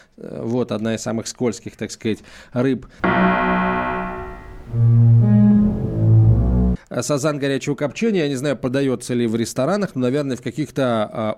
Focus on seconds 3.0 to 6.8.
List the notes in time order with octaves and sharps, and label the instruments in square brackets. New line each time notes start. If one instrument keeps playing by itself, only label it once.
[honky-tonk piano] B1
[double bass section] A#2
G#3
F1
A1
B1